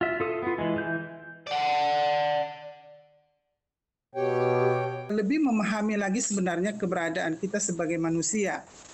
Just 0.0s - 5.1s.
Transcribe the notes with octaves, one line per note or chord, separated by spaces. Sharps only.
F4 E5
F4 A4 D#6
B3 F4
E3 G#3
E3 G6
D5 F#5
B2 G4 C#5 G5